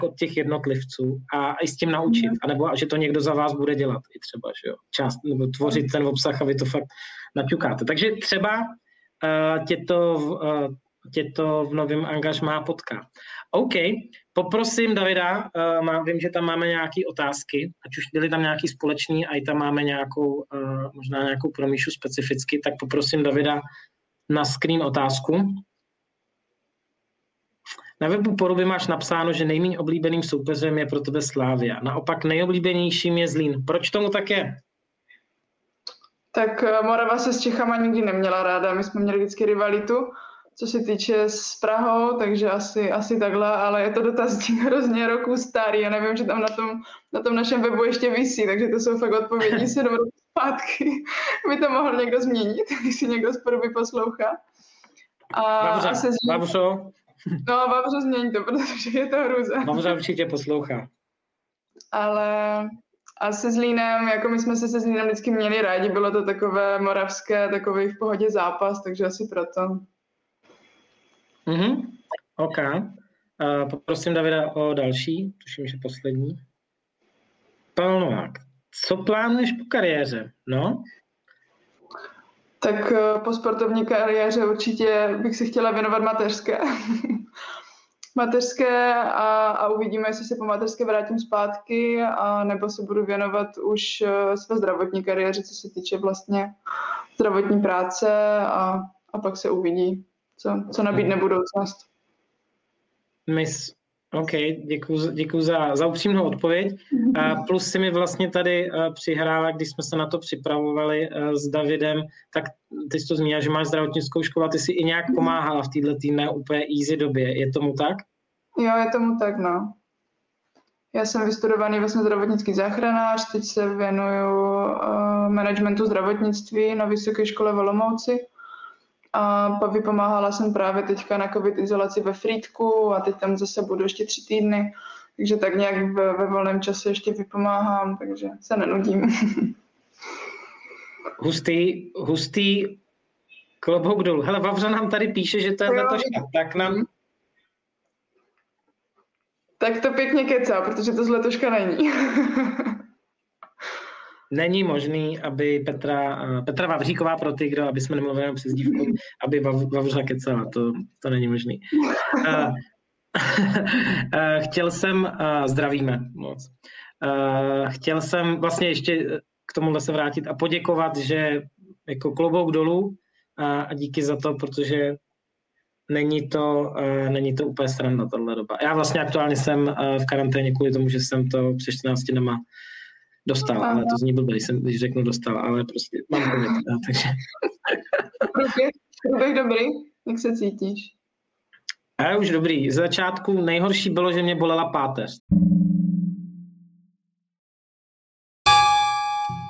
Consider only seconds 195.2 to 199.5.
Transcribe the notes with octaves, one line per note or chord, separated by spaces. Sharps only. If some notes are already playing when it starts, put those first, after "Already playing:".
F3 G3 G#3 D4
G#5 D6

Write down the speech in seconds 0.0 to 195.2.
od těch jednotlivců a i s tím naučit, anebo že to někdo za vás bude dělat i třeba, že jo, část, nebo tvořit ten obsah a vy to fakt naťukáte. Takže třeba uh, tě, to, uh, tě to v novém angažmá potká. OK, poprosím Davida, uh, má, vím, že tam máme nějaké otázky, ať už byly tam nějaký společný, a i tam máme nějakou, uh, možná nějakou promíšu specificky, tak poprosím Davida na screen otázku. Na webu Poruby máš napsáno, že nejméně oblíbeným soupeřem je pro tebe Slávia. Naopak nejoblíbenějším je Zlín. Proč tomu tak je? Tak eh, Morava se s Čechama nikdy neměla ráda. My jsme měli vždycky rivalitu, co se týče s Prahou, takže asi, asi takhle, ale je to dotazník hrozně roku starý. Já nevím, že tam na tom, na tom našem webu ještě vysí, takže to jsou fakt odpovědi sedm roků zpátky. By to mohl někdo změnit, když si někdo z Poruby poslouchá. A se změní... Babřo, No, Vavře změň to, protože je to hrůza. Vavře určitě poslouchá. Ale a se Zlínem, jako my jsme se se Zlínem vždycky měli rádi, bylo to takové moravské, takový v pohodě zápas, takže asi proto. Mhm, OK. Uh, poprosím Davida o další, tuším, že poslední. Pavel Novák, co plánuješ po kariéře? No? Tak eh, po sportovní kariéře určitě bych si chtěla věnovat mateřské. mateřské a, a uvidíme, jestli se po mateřské vrátím zpátky, a nebo se budu věnovat už eh, své zdravotní kariéře, co se týče vlastně zdravotní práce a, a pak se uvidí, co, co nabídne budoucnost. Miss OK, děkuji, za, za upřímnou odpověď. A plus si mi vlastně tady uh, přihrála, když jsme se na to připravovali uh, s Davidem, tak ty jsi to zmínila, že máš zdravotnickou školu a ty si i nějak pomáhala v této týdne úplně easy době. Je tomu tak? Jo, je tomu tak, no. Já jsem vystudovaný vlastně zdravotnický záchranář, teď se věnuju uh, managementu zdravotnictví na Vysoké škole v Olomouci a pak vypomáhala jsem právě teďka na covid izolaci ve Frýdku a teď tam zase budu ještě tři týdny, takže tak nějak ve, ve volném čase ještě vypomáhám, takže se nenudím. Hustý, hustý klobouk dolů. Hele, Vavřa nám tady píše, že to je letoška, tak nám... Tak to pěkně kecá, protože to z letoška není. není možný, aby Petra, Petra Vavříková pro ty, kdo, aby jsme nemluvili přes dívku, aby Vavřa kecala, to, to není možný. chtěl jsem, zdravíme moc, chtěl jsem vlastně ještě k tomuhle se vrátit a poděkovat, že jako klobouk dolů a díky za to, protože není to, není to úplně sranda tahle doba. Já vlastně aktuálně jsem v karanténě kvůli tomu, že jsem to před 14 dnama Dostal, ale to zní blbě, jsem, když řeknu dostal, ale prostě mám covid, takže... Průběh dobrý? Jak se cítíš? A už dobrý. Z začátku nejhorší bylo, že mě bolela páteř.